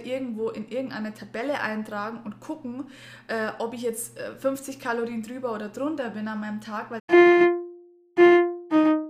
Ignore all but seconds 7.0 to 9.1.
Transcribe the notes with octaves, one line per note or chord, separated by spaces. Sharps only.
F4
F4
D#4